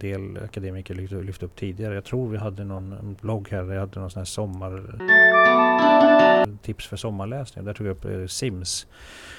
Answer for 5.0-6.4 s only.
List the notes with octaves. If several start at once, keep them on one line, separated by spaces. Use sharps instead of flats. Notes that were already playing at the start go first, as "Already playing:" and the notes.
Already playing: F#3
A3 A6
D6
B3
A5
D4 E4 A5
D4 F#5
A5
F#3